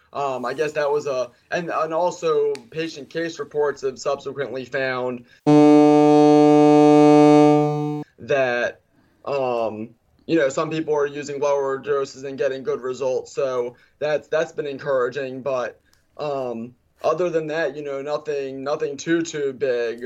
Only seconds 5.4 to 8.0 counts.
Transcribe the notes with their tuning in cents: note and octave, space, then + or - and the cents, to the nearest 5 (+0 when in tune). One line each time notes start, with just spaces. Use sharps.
D3 +25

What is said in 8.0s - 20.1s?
that um, you know some people are using lower doses and getting good results. So that's that's been encouraging. But um, other than that, you know, nothing nothing too too big.